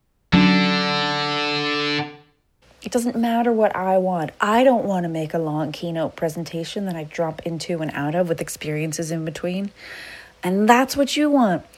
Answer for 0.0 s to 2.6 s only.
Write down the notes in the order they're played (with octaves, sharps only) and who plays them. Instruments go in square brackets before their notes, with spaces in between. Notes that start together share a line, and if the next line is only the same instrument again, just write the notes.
[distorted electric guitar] D3 [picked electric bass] F#3 C#4 D4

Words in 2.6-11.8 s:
It doesn't matter what I want. I don't want to make a long keynote presentation that I drop into and out of with experiences in between. And that's what you want.